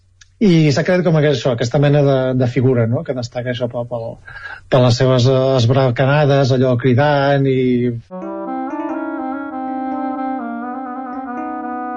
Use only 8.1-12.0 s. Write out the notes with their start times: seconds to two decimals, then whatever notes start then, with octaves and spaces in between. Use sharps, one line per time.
8.11 F#3
8.22 G3 E4
8.47 C4
8.70 D4 D#4
8.80 E4
8.89 C4 D#4
8.95 C#4
9.19 C4
9.35 C#4
9.52 C4
9.68 D4
9.92 D4
10.16 C4
10.41 A#3
10.64 B3
10.75 C4
10.85 B3
10.95 C4
11.06 B3
11.13 C4 C#4
11.26 B3
11.37 D#4
11.62 B3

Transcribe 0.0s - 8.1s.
i s'ha creat com això, aquesta mena de, de figura no? que destaca això per, per, per les seves esbracanades allò cridant i